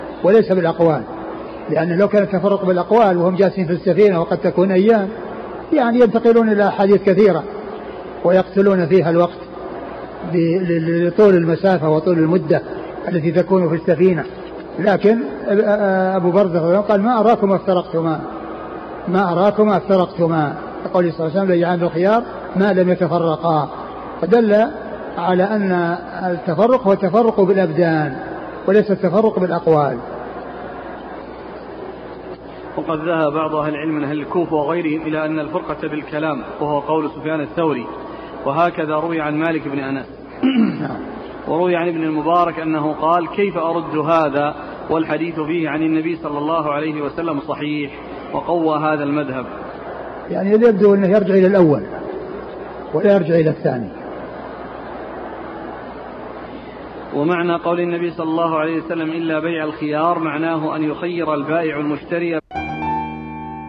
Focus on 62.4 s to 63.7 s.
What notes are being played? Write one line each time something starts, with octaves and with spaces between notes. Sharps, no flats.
F#5
D#2 G5
G5
D#3
A5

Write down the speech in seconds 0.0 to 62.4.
وليس بالأقوال. لأن لو كان التفرق بالأقوال وهم جالسين في السفينة وقد تكون أيام يعني ينتقلون إلى أحاديث كثيرة ويقتلون فيها الوقت لطول المسافة وطول المدة التي تكون في السفينة. لكن أبو برزة قال ما أراكم افترقتما؟ ما أراكم افترقتما؟ يقول صلى الله عليه وسلم ليعان بالخيار ما لم يتفرقا. فدل على أن التفرق هو التفرق بالأبدان وليس التفرق بالأقوال. وقد ذهب بعض أهل العلم من أهل الكوفة وغيرهم إلى أن الفرقة بالكلام وهو قول سفيان الثوري. وهكذا روي عن مالك بن أنس. وروي عن ابن المبارك أنه قال كيف أرد هذا والحديث فيه عن النبي صلى الله عليه وسلم صحيح وقوى هذا المذهب؟ يعني يبدو أنه يرجع إلى الأول ولا يرجع إلى الثاني. ومعنى قول النبي صلى الله عليه وسلم إلا بيع الخيار معناه أن يخير البائع المشتري